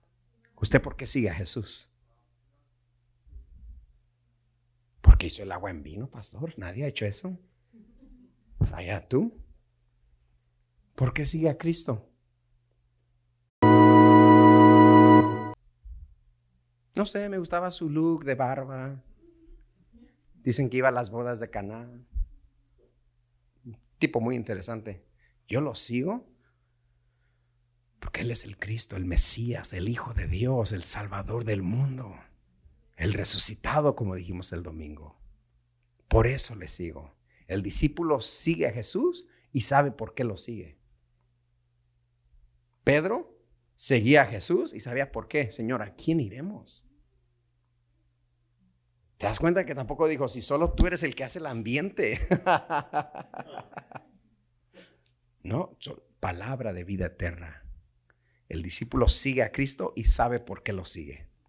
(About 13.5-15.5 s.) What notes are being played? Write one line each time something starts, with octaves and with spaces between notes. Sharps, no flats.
A2 D#4 F#4 B4 B5